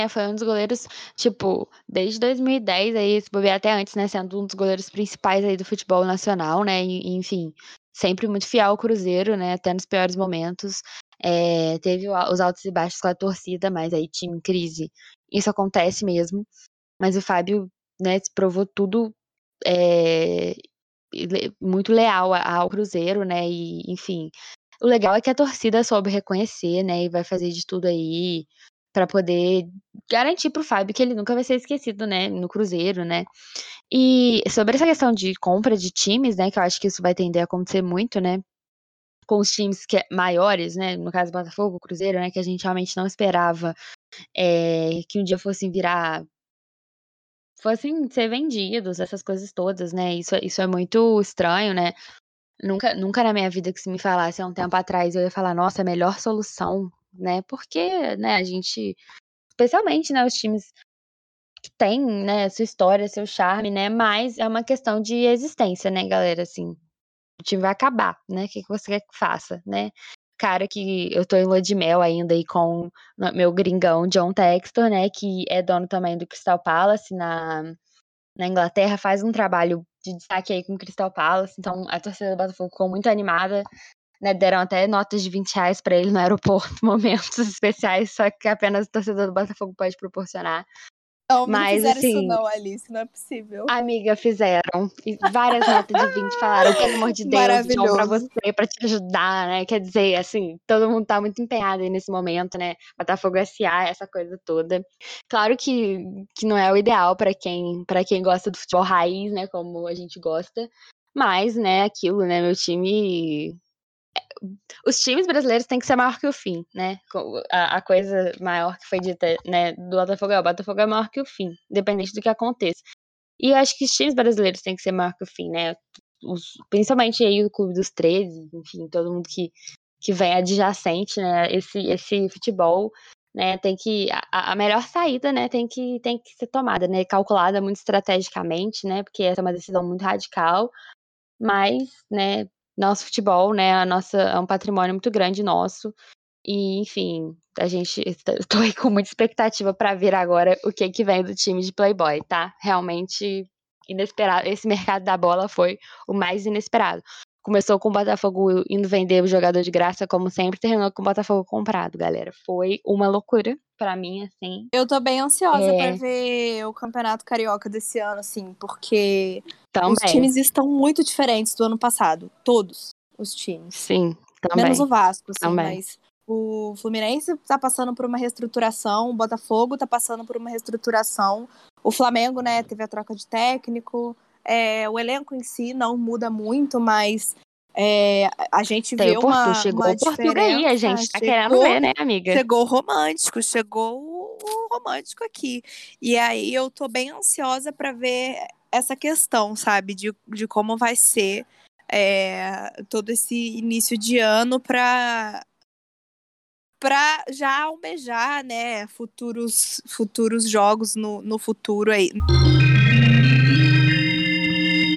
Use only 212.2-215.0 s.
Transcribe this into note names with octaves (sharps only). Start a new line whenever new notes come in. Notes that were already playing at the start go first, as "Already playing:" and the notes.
Already playing: D#2
C3 F4
D#4
D#3
G#3
C3 A#3
D#3 C4
C4
C#4
C3 D#4
F3
F3
F3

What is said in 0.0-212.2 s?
né? Foi um dos goleiros, tipo, desde 2010 aí, se bobear até antes, né? Sendo um dos goleiros principais aí do futebol nacional, né? E, enfim, sempre muito fiel ao Cruzeiro, né? Até nos piores momentos. É, teve os altos e baixos com a torcida, mas aí time crise. Isso acontece mesmo. Mas o Fábio, né, provou tudo é, muito leal ao Cruzeiro, né? E, enfim. O legal é que a torcida soube reconhecer, né? E vai fazer de tudo aí pra poder garantir pro Fábio que ele nunca vai ser esquecido, né? No Cruzeiro, né? E sobre essa questão de compra de times, né? Que eu acho que isso vai tender a acontecer muito, né? Com os times que, maiores, né? No caso, Botafogo, Cruzeiro, né? Que a gente realmente não esperava é, que um dia fossem virar. fossem ser vendidos, essas coisas todas, né? Isso, é- isso é muito estranho, né? Nunca, nunca na minha vida que se me falasse há um tempo atrás, eu ia falar, nossa, a melhor solução, né? Porque, né, a gente, especialmente, né, os times que têm, né, sua história, seu charme, né, mas é uma questão de existência, né, galera, assim, o time vai acabar, né, o que, que você quer que faça, né? Cara que eu tô em lua de mel ainda aí com meu gringão John Textor, né, que é dono também do Crystal Palace na, na Inglaterra, faz um trabalho de destaque aí com o Crystal Palace, então a torcida do Botafogo ficou muito animada, né, deram até notas de 20 reais pra ele no aeroporto, momentos especiais, só que apenas a torcida do Botafogo pode proporcionar. Não, Mas, não fizeram assim, isso não, Alice, não é possível. Amiga, fizeram. E várias notas de 20 falaram, pelo amor de Deus, John, pra você, pra te ajudar, né? Quer dizer, assim, todo mundo tá muito empenhado aí nesse momento, né? Botafogo SA, essa coisa toda. Claro que, que não é o ideal pra quem, pra quem gosta do futebol raiz, né? Como a gente gosta. Mas, né, aquilo, né? Meu time. Os times brasileiros têm que ser maior que o fim, né? A, a coisa maior que foi dita, né, do Botafogo é o Botafogo é maior que o fim, independente do que aconteça. E eu acho que os times brasileiros têm que ser maior que o fim, né? Os- principalmente aí o Clube dos 13, enfim, todo mundo que, que vem adjacente, né? Esse, esse futebol, né? Tem que. A, a melhor saída, né? Tem que, tem que ser tomada, né? Calculada muito estrategicamente, né? Porque essa é uma decisão muito radical. Mas, né? Nosso futebol, né? A nossa, é um patrimônio muito grande nosso. E, enfim, a gente. Tô aí com muita expectativa pra ver agora o que que vem do time de Playboy, tá? Realmente inesperado. Esse mercado da bola foi o mais inesperado. Começou com o Botafogo indo vender o jogador de graça, como sempre, terminou com o Botafogo comprado, galera. Foi uma loucura pra mim, assim. Eu tô bem ansiosa É. pra ver o Campeonato Carioca desse ano, assim, porque Também. os times estão muito diferentes do ano passado. Todos os times. Sim, também. Menos o Vasco, assim, Também. mas o Fluminense tá passando por uma reestruturação, o Botafogo tá passando por uma reestruturação, o Flamengo, né, teve a troca de técnico, é, o elenco em si não muda muito, mas é, a gente Tem vê o Porto, uma, chegou uma o Portuga aí, a gente tá chegou- querendo ver, né, amiga? Chegou o romântico, chegou o- romântico aqui. E aí eu tô bem ansiosa pra ver essa questão, sabe? De, de como vai ser é, todo esse início de ano pra, pra já almejar, né, futuros, futuros jogos no, no futuro aí.